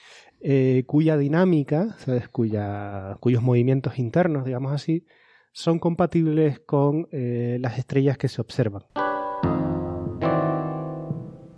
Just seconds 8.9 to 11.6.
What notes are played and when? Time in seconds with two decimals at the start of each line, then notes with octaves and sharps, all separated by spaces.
8.96 D4 G4 B4 C#5
9.43 G#1 F2 D#4
10.22 D#3 E3 C4 F#4 D5